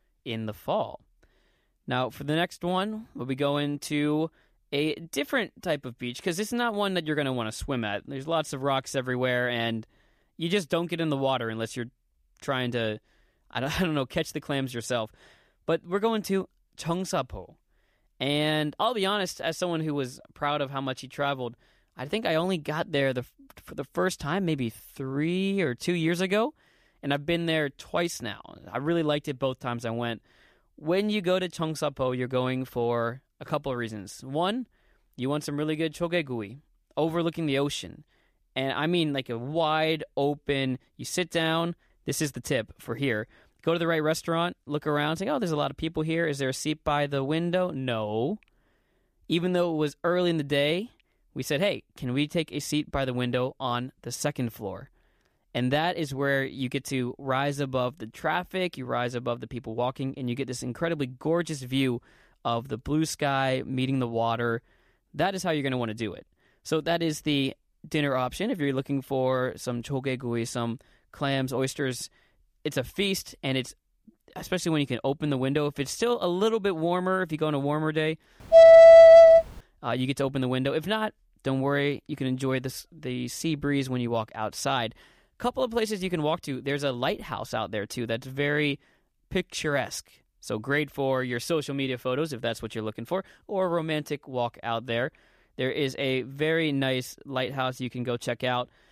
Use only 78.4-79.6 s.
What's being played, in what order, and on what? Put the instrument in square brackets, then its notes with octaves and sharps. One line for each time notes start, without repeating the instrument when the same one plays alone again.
[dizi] E5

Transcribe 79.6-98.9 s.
uh, you get to open the window. If not, don't worry, you can enjoy this, the sea breeze when you walk outside. A couple of places you can walk to. There's a lighthouse out there too that's very picturesque. So great for your social media photos if that's what you're looking for, or a romantic walk out there. There is a very nice lighthouse you can go check out